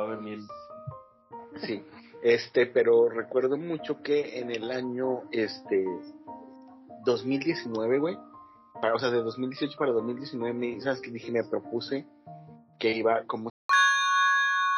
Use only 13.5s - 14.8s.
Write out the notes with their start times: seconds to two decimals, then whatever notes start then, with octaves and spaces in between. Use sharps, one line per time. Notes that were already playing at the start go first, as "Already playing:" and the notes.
13.69 C#6 F#6 G#6